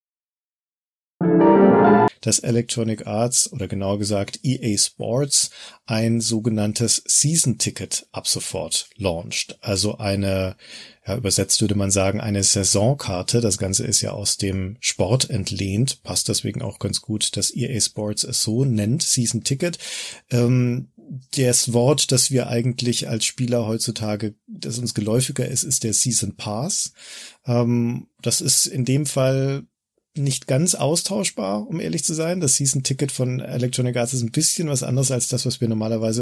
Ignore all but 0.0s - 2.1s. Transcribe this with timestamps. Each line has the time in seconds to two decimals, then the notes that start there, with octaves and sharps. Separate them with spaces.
1.21 F3 D4 E4 A4
1.39 G3 G4 A#4 D5 A#5
1.55 G3 A#3 C4 F4 G4 A4
1.70 A#2 G#3 D4 F4 G#4
1.84 F5 F#5 A5 B5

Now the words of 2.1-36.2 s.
dass Electronic Arts oder genauer gesagt EA Sports ein sogenanntes Season Ticket ab sofort launcht. Also eine ja, übersetzt würde man sagen, eine Saisonkarte. Das Ganze ist ja aus dem Sport entlehnt, passt deswegen auch ganz gut, dass EA Sports es so nennt, Season Ticket. Ähm, das Wort, das wir eigentlich als Spieler heutzutage, das uns geläufiger ist, ist der Season Pass. Ähm, das ist in dem Fall nicht ganz austauschbar, um ehrlich zu sein. Das Season Ticket von Electronic Arts ist ein bisschen was anderes als das, was wir normalerweise